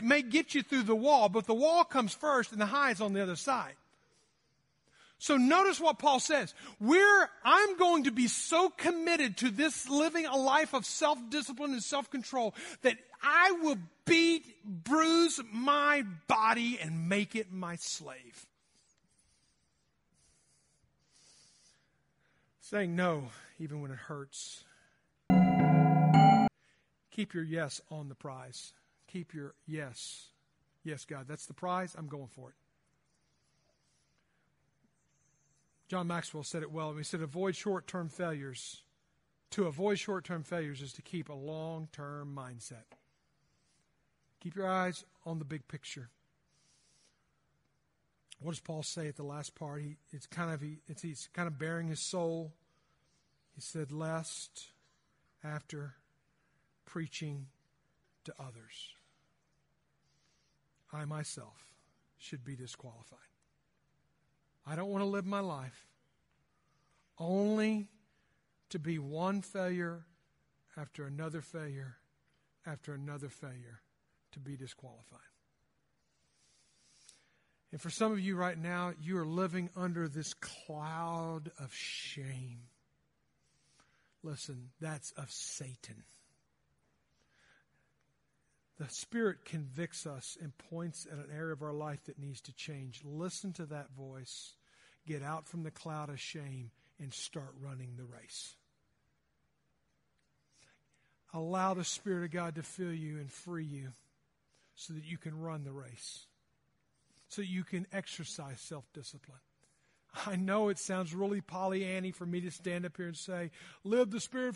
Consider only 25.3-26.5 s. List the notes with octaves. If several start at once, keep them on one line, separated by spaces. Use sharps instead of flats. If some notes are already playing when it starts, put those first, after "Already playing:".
Already playing: D#3 F#3 C4 F#5
D#3 F#3 C4
D#3 A3 C4 G5